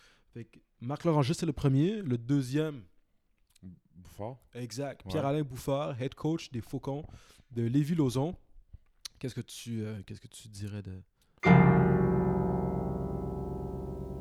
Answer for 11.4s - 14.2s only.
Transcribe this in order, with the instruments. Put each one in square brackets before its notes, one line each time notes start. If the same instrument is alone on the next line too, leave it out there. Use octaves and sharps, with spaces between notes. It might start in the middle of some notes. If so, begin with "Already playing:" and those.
[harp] F#1 C2 F3 F#4 D6 C7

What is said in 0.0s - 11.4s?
Fait que Marc Loranger, c'est le premier. Le deuxième, Bouffard. Exact. Ouais. Pierre-Alain Bouffard, head coach des Faucons de Lévis-Lauzon. Qu'est-ce que tu euh, qu'est-ce que tu dirais de